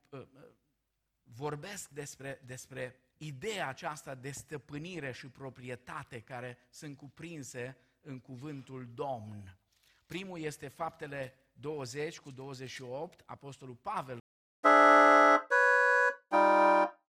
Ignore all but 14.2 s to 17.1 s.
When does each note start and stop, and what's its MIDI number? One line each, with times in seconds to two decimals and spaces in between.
14.64 15.36 62
14.64 15.36 68
14.64 15.36 72
14.64 15.36 76
15.51 16.09 71
15.51 16.09 73
16.32 16.84 55
16.32 16.84 63
16.32 16.84 65
16.32 16.84 79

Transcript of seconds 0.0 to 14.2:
uh, uh, vorbesc despre, despre ideea aceasta de stăpânire și proprietate care sunt cuprinse în cuvântul Domn. Primul este faptele 20 cu 28, Apostolul Pavel